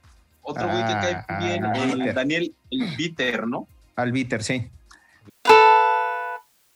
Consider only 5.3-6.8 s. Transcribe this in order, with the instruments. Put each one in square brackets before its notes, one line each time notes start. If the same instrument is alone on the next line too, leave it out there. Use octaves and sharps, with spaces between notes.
[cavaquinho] A4 B4 F5